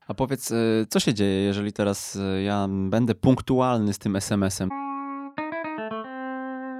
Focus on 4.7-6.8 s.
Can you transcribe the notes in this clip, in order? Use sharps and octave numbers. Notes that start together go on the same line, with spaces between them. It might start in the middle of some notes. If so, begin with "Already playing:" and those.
Already playing: C#4
D#4
E4
D#4
A3
A3
C4